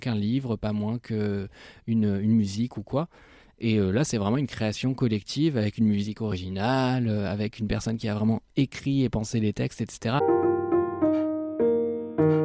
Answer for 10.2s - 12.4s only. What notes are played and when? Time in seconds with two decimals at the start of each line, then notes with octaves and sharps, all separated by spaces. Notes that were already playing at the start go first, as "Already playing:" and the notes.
Already playing: G4 A#4
10.28 F4
10.43 F4
10.72 F4
11.02 D#4
11.60 A#3
12.18 D#3